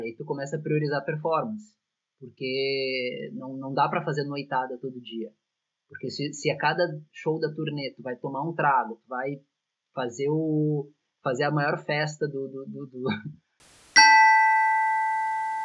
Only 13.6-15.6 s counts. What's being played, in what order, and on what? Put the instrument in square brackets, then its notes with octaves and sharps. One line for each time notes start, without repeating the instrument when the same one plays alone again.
[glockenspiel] A5 G6 B6